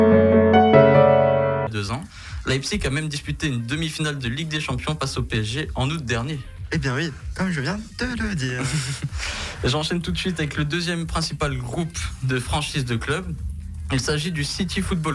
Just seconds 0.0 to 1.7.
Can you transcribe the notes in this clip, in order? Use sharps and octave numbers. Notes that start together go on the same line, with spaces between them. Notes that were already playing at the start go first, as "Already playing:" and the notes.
Already playing: F#2 A3 A#3
F#2
A3
A3 F#5
C#3 E5
C#3 D5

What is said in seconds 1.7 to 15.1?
deux ans, Leipzig a même disputé une demi-finale de Ligue des Champions face au PSG en août dernier. Eh bien oui, comme je viens de le dire. J'enchaîne tout de suite avec le deuxième principal groupe de franchise de club. Il s'agit du City Football